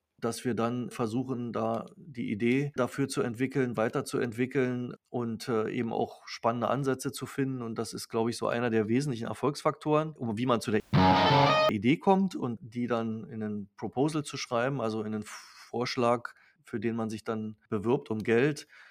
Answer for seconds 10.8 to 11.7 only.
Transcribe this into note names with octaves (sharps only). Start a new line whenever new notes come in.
C#2 F#2
F#2 D#5
C#3 A4
D5 D#5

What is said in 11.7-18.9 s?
Idee kommt und die dann in 'nen Proposal zu schreiben, also in 'nen Vorschlag, für den man sich dann bewirbt um Geld.